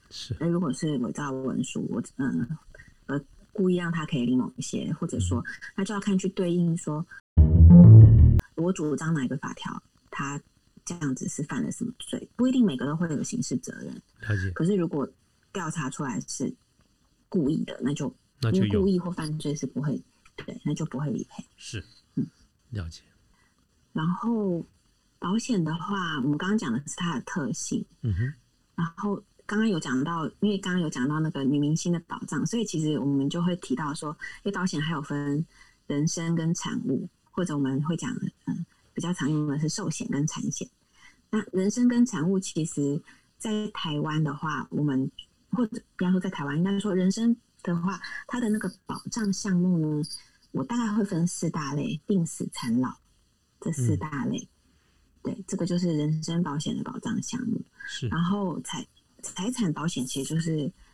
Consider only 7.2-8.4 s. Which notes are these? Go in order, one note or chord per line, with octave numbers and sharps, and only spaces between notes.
D#2
E2
F3
A2
D#1
D#1